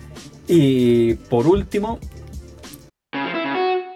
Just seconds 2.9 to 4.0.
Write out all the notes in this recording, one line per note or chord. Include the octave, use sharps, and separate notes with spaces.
C#3
F3
E4
C#3
F#4